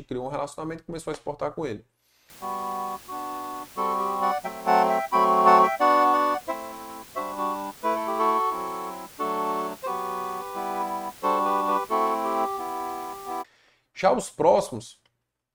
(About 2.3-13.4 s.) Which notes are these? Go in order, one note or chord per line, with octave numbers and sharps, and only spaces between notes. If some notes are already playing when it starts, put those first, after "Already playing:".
G3 B3 F#4
B3 D4 F#4
G3 C4 F#4 A4
G4
D5 F#5
F#3 A3 C4 E5 G5
F#5 A5
E5 G5
F#3 A3 C4 F#4 G5 B5
F#5 A5
E5 G5
B3 D4 F#4 D5 F#5
D5 F#5
A3 C4 E4 C5 E5
G3 D4 F#4 C5 E5
F#4
A3 E4 B4
A4
G4
F#4 A4
F#3 C4 E4
F#3 A3 D4 F#4 A4
C5
F#3 B3 F#4 G4 B4
G3 B3 E4
G3 D4 F#4 A4 C5
G4 B4
G4 B4
A3 C4 E4 F#4 A4
G4
B3 E4
B3 E4